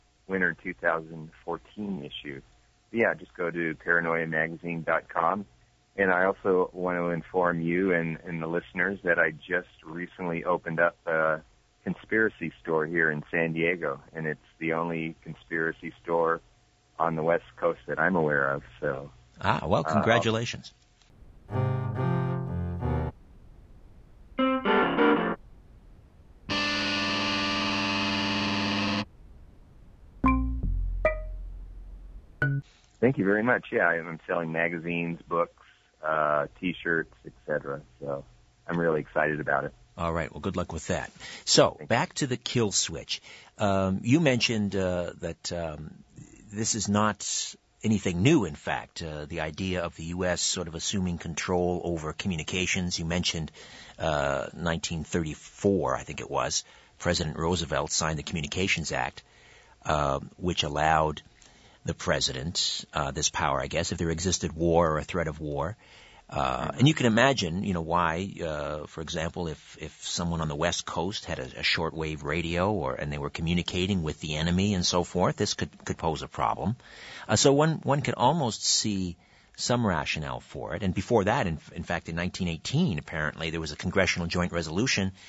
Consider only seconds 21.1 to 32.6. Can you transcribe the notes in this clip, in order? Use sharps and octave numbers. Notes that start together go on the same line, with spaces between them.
G#2 C3
C3 F3
F2
D#2 B2
C4
G3 G#3 B3 A4
C#3 F3
A3 B3 D4 F#4 A#4
A2 F3 A3
G#2 D4
A#1 C4 C6 D7
F1
D#5 B6 D7
C#3 F#6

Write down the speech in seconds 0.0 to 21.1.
winter 2014 issue. But Yeah, just go to paranoiamagazine.com. And I also want to inform you and, and the listeners that I just recently opened up a conspiracy store here in San Diego, and it's the only conspiracy store on the West Coast that I'm aware of. So. Ah, well, uh, congratulations.